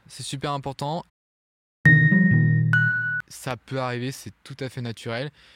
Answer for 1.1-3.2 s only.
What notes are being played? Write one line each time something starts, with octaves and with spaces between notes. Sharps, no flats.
B2 D3 D#3 A#6
F3 G3
A#2 D#3
F#6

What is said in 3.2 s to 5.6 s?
Ça peut arriver, c'est tout à fait naturel.